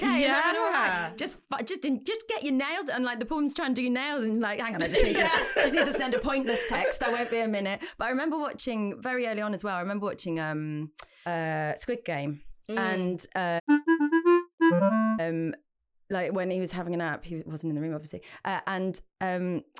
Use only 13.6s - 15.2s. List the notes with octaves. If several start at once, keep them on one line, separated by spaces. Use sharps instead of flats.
D4
E4
D4
E4
F4
E4
F3
G3
A3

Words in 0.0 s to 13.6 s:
Is everything all Yeah. right? Just, just, just get your nails." And like the woman's trying to do your nails, and like, hang on, I just need, to, just need to send a pointless text. I won't be a minute. But I remember watching very early on as well. I remember watching um, uh, Squid Game, Mm. and